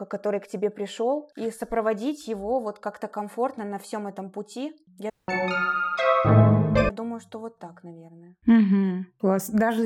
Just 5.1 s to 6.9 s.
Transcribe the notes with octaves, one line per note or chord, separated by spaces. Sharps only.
F#3 A5 C#7
D#6 F6
C5 E5 C#6 D#6
A2 D#3 G#3 A3
G#1 A3 C5 D5 D6 D#7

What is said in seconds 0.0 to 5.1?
который к тебе пришел, и сопроводить его вот как-то комфортно на всем этом пути. Я